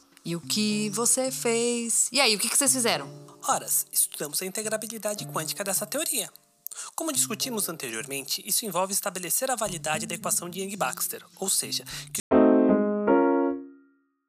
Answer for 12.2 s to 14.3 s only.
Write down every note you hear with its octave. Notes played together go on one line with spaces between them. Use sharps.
A3 C4 D#4 F#4
G#3
C#4 F4 A#4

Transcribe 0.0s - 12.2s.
E o que você fez? E aí, o que vocês fizeram? Ora, estudamos a integrabilidade quântica dessa teoria. Como discutimos anteriormente, isso envolve estabelecer a validade da equação de Yang-Baxter, ou seja, que